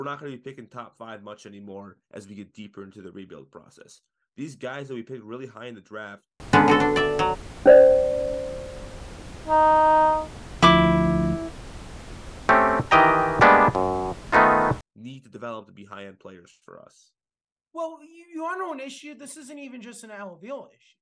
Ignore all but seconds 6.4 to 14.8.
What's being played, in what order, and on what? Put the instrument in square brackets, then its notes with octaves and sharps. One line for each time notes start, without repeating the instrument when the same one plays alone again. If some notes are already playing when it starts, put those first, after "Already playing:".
[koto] D3 G#3 B3 C#4 D4 B4
D3 F#4 A4
D4
D5 E5
F#3
[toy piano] C#4 C5 D5
[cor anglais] D#4
[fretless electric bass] D2 F3 [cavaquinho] E4 D6
[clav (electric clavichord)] A3 C4 C#4 G4
D#3 E3 G4 D#5 G5 A#5
G3 G#3 A#3 B3 D4
F#2
D#3 A3 B3 D#4 F4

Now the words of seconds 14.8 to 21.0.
need to develop to be high end players for us. Well, you, you want to know an issue? This isn't even just an Al Avila issue.